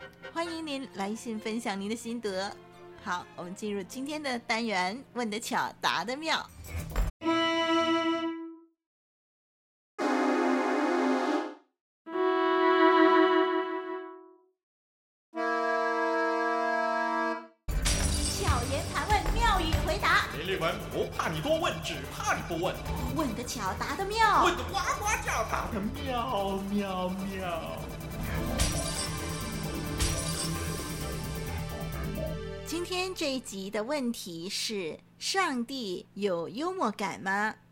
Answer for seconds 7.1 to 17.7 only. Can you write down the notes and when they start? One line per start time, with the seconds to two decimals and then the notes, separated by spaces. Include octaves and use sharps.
7.23 E4
9.99 C4 D4 D#4 F4 F#4 G#4
12.11 E4 F#4
15.35 A#3 E4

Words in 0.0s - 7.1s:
欢迎您来信分享您的心得。好，我们进入今天的单元，问得巧，答得妙。